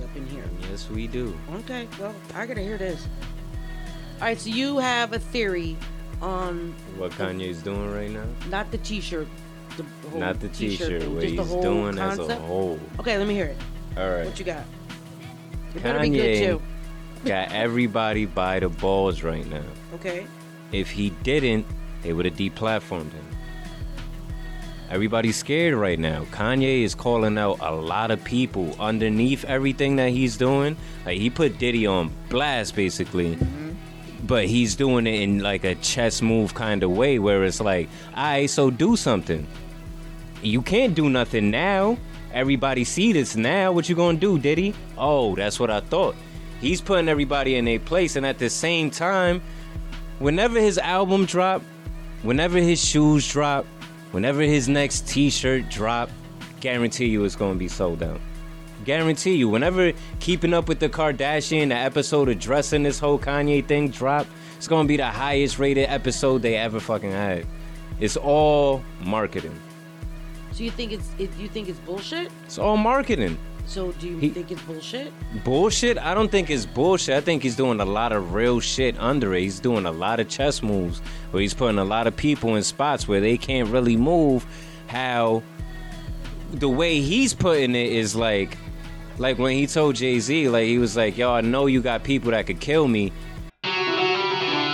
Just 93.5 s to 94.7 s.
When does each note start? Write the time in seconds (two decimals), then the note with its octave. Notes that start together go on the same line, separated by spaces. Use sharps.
93.65 F#3 G4
93.76 F#4
93.87 E4
93.93 G4
93.97 F#3 F#4
94.09 F#4
94.14 G3
94.19 G4
94.30 F#3 G4
94.41 E3 F#4
94.47 D4
94.52 D3 E4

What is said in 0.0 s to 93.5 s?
up in here. Yes, we do. Okay, well, I gotta hear this. All right, so you have a theory on What Kanye's doing right now? not the T-shirt, the whole Not the T-shirt, thing, what just the he's whole doing as a whole. Okay, let me hear it. All right. What you got? It better be good Kanye too. Got everybody by the balls right now. Okay. If he didn't, they would have deplatformed him. Everybody's scared right now. Kanye is calling out a lot of people underneath everything that he's doing. Like he put Diddy on blast basically. Mm-hmm. But he's doing it in like a chess move kind of way where it's like, alright, so do something. You can't do nothing now. Everybody see this now. What you gonna do, Diddy? Oh, that's what I thought. He's putting everybody in their place, and at the same time, whenever his album drop, whenever his shoes drop, whenever his next T-shirt drop, guarantee you it's gonna be sold out. Guarantee you, whenever Keeping Up with the Kardashian, the episode addressing this whole Kanye thing drop, it's gonna be the highest rated episode they ever fucking had. It's all marketing. So you think it's it, you think it's bullshit? It's all marketing. So do you He- think it's bullshit? Bullshit? I don't think it's bullshit. I think he's doing a lot of real shit under it. He's doing a lot of chess moves where he's putting a lot of people in spots where they can't really move. How the way he's putting it is like Like when he told Jay Z, like he was like, "Yo, I know you got people that could kill me."